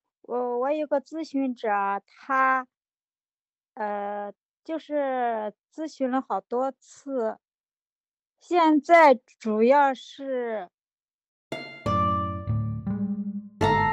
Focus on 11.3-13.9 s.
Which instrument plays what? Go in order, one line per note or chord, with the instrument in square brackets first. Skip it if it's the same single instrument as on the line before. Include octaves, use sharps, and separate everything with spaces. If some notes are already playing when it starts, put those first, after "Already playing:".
[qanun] F5
[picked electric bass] F#2 A2 [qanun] D5
[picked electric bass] D1 A2
G3 G#3
[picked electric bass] G1 G#2 [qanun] A4 F5 A#5